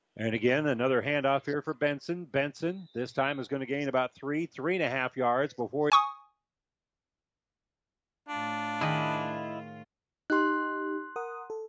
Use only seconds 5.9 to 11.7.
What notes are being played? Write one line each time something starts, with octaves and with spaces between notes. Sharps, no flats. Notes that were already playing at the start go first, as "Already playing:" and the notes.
G#5 C#6 D#6
A2 D4 F4
D#3 E4 G#4 D#5 B5
D#4 G4 C6 F#6
A#4 F#5 D#6
A4